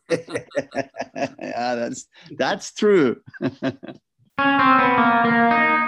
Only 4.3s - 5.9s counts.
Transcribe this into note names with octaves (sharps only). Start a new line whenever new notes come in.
C#4
C4
B3
A#3
A#3
D#4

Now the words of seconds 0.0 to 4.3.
Yeah that's that's true.